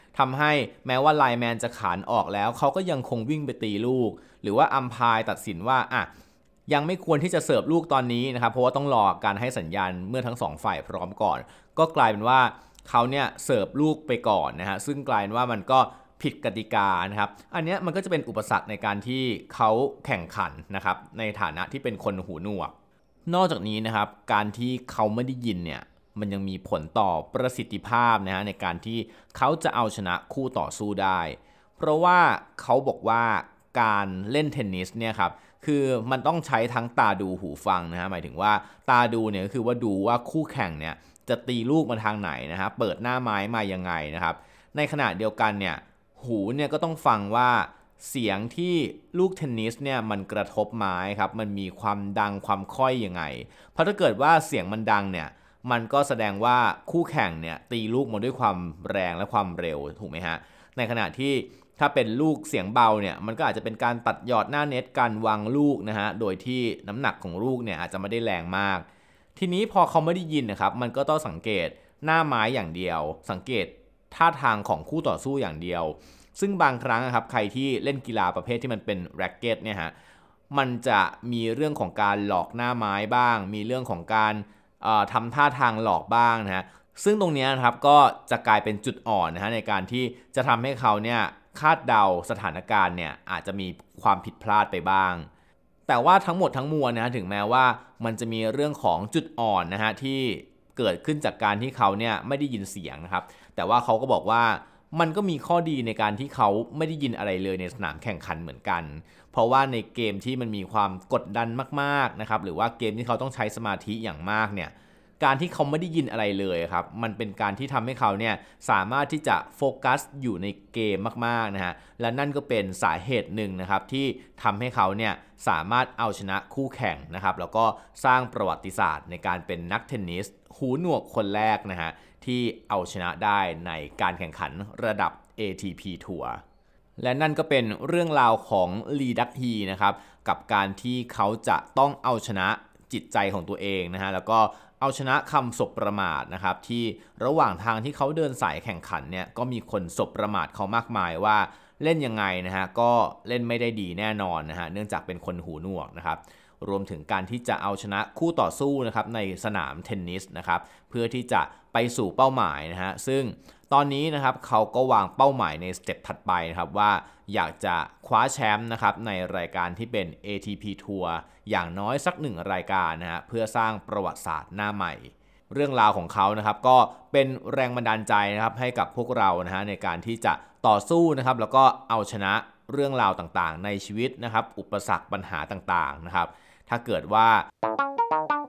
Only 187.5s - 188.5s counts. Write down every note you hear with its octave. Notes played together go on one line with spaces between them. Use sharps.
A2
C#4
A#4
D#3
D4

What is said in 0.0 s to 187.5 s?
ทำให้แม้ว่าไลแมนจะขานออกแล้ว เขาก็ยังคงวิ่งไปตีลูกหรือว่าอัมพายตัดสินว่าอะยังไม่ควรที่จะเสิร์ฟลูกตอนนี้นะครับ เพราะว่าต้องรอการให้สัญญาณเมื่อทั้งสองฝ่ายพร้อมก่อนก็กลายเป็นว่าเขาเนี่ยเสิร์ฟลูกไปก่อนนะฮะซึ่งกลายเป็นว่ามันก็ผิดกติกานะครับ อันนี้มันก็จะเป็นอุปสรรคในการที่เขาแข่งขันนะครับในฐานะที่เป็นคนหูหนวกนอกจากนี้นะครับการที่เขาไม่ได้ยินเนี่ยมันยังมีผลต่อประสิทธิภาพนะฮะในการที่เขาจะเอาชนะคู่ต่อสู้ได้เพราะว่าเขาบอกว่าการเล่นเทนนิสเนี่ยครับคือมันต้องใช้ทั้งตาดูหูฟังนะฮะหมายถึงว่าตาดูเนี่ยก็คือว่าดูว่าคู่แข่งเนี่ยจะตีลูกมาทางไหนนะฮะเปิดหน้าไม้มายังไงนะครับในขณะเดียวกันเนี่ยหูเนี่ยก็ต้องฟังว่าเสียงที่ลูกเทนนิสเนี่ยมันกระทบไม้ครับมันมีความดังความค่อยยังไงเพราะถ้าเกิดว่าเสียงมันดังเนี่ยมันก็แสดงว่าคู่แข่งเนี่ยตีลูกมาด้วยความแรงและความเร็วถูกไหมฮะในขณะที่ถ้าเป็นลูกเสียงเบาเนี่ยมันก็อาจจะเป็นการตัดยอดหน้าเน็ตการวางลูกนะฮะโดยที่น้ำหนักของลูกเนี่ยอาจจะไม่ได้แรงมากทีนี้พอเขาไม่ได้ยินนะครับมันก็ต้องสังเกตหน้าไม้อย่างเดียวสังเกตท่าทางของคู่ต่อสู้อย่างเดียวซึ่งบางครั้งครับใครที่เล่นกีฬาประเภทที่มันเป็นแร็กเก็ตเนี่ยฮะมันจะมีเรื่องของการหลอกหน้าไม้บ้าง มีเรื่องของการทำท่าทางหลอกบ้างนะฮะซึ่งตรงนี้นะครับก็จะกลายเป็นจุดอ่อนนะฮะในการที่จะทำให้เขาเนี่ยคาดเดาสถานการณ์เนี่ยอาจจะมีความผิดพลาดไปบ้างแต่ว่าทั้งหมดทั้งมวลนะถึงแม้ว่ามันจะมีเรื่องของจุดอ่อนนะฮะที่เกิดขึ้นจากการที่เขาเนี่ยไม่ได้ยินเสียงนะครับแต่ว่าเขาก็บอกว่ามันก็มีข้อดีในการที่เขาไม่ได้ยินอะไรเลยในสนามแข่งขันเหมือนกันเพราะว่าในเกมที่มันมีความกดดันมากๆนะครับหรือว่าเกมที่เขาต้องใช้สมาธิอย่างมากเนี่ยการที่เขาไม่ได้ยินอะไรเลยครับ มันเป็นการที่ทำให้เขาเนี่ยสามารถที่จะโฟกัสอยู่ในเกมมากๆนะฮะ และนั่นก็เป็นสาเหตุหนึ่งนะครับที่ทำให้เขาเนี่ยสามารถเอาชนะคู่แข่งนะครับ แล้วก็สร้างประวัติศาสตร์ในการเป็นนักเทนนิสหูหนวกคนแรกนะฮะที่เอาชนะได้ในการแข่งขัน ระดับ ATP ทัวร์ และนั่นก็เป็นเรื่องราวของลีดักฮีนะครับกับการที่เขาจะต้องเอาชนะจิตใจของตัวเองนะฮะแล้วก็เอาชนะคำสบประมาทนะครับที่ระหว่างทางที่เขาเดินสายแข่งขันเนี่ยก็มีคนสบประมาทเขามากมายว่าเล่นยังไงนะฮะก็เล่นไม่ได้ดีแน่นอนนะฮะเนื่องจากเป็นคนหูหนวกนะครับรวมถึงการที่จะเอาชนะคู่ต่อสู้นะครับในสนามเทนนิสนะครับเพื่อที่จะไปสู่เป้าหมายนะฮะซึ่งตอนนี้นะครับเขาก็วางเป้าหมายในสเต็ปถัดไปนะครับว่า อยากจะคว้าแชมป์นะครับในรายการที่เป็น ATP ทัวร์ อย่างน้อยสักหนึ่งรายการนะฮะเพื่อสร้างประวัติศาสตร์หน้าใหม่เรื่องราวของเขานะครับก็เป็นแรงบันดาลใจนะครับให้กับพวกเรานะฮะในการที่จะต่อสู้นะครับแล้วก็เอาชนะเรื่องราวต่างๆ ในชีวิตนะครับอุปสรรคปัญหาต่างๆนะครับถ้าเกิดว่า